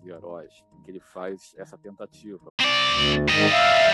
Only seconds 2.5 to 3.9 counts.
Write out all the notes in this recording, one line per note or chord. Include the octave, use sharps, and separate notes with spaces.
C4 D5
D2
G#2 D#3 G3 D#5
E5 F5